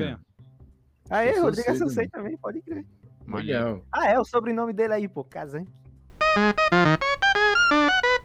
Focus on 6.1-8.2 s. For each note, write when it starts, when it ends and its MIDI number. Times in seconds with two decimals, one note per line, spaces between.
6.21 6.36 75
6.36 6.51 56
6.58 6.68 75
6.72 6.84 53
6.85 6.95 51
7.01 7.14 73
7.22 7.32 79
7.35 7.54 68
7.55 7.70 89
7.71 7.88 62
7.88 8.00 78
8.03 8.16 71